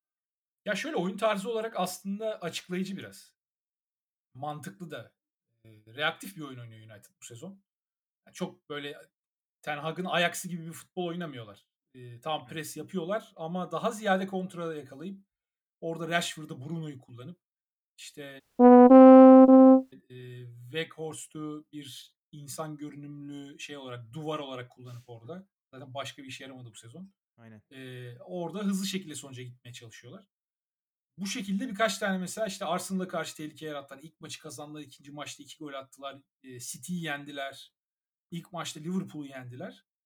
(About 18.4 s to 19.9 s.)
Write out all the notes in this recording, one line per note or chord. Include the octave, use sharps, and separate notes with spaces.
B3
C4
C4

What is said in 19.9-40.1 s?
e, Weghorst'u bir insan görünümlü şey olarak duvar olarak kullanıp orada. Zaten başka bir işe yaramadı bu sezon. Aynen. E, orada hızlı şekilde sonuca gitmeye çalışıyorlar. Bu şekilde birkaç tane mesela işte Arsenal'a karşı tehlike yarattılar. İlk maçı kazandılar. ikinci maçta iki gol attılar. E, City'yi yendiler. İlk maçta Liverpool'u yendiler.